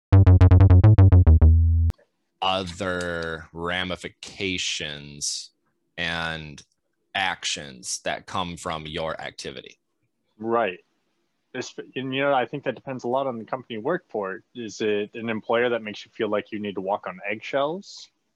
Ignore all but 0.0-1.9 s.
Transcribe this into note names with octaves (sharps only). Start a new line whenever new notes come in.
G2
F#2
F#2
F#2
G2
F#2
A2
G2
F#2
E2
E2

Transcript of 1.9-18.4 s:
other ramifications and actions that come from your activity Right. This, and you know, I think that depends a lot on the company you work for. Is it an employer that makes you feel like you need to walk on eggshells?